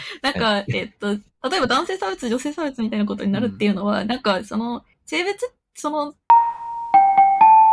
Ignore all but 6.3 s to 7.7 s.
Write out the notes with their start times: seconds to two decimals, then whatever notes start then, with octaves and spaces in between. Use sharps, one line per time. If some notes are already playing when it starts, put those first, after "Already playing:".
Already playing: A#5
6.94 G5
7.18 G5
7.41 A5